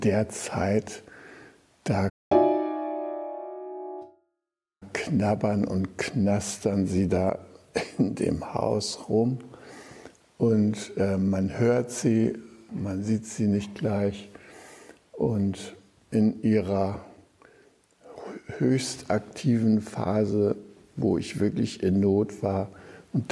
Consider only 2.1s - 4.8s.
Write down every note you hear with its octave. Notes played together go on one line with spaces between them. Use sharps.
D#4 F4 F#4 D5 E5 G#5